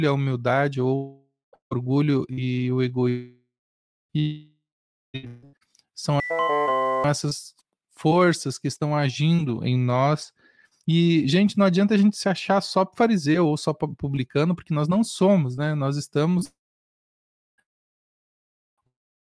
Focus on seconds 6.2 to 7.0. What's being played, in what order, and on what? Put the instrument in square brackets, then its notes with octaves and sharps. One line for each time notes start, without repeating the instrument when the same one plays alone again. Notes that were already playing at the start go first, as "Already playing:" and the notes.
Already playing: [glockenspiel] B6
[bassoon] E3
[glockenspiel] C6
[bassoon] D3
[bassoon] C3 [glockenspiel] C6